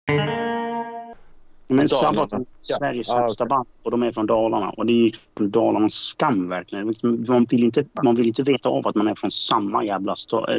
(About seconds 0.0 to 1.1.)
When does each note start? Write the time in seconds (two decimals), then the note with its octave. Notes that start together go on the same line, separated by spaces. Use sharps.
0.09 D3
0.18 G#3
0.27 A#3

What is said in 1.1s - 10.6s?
Men Dalarna. Sabaton Ja. Sveriges Ah, högsta band och de är från Dalarna. Och det är ju Dalarnas skam verkligen. Man vill, inte, man vill inte veta av att man är från samma jävla sta-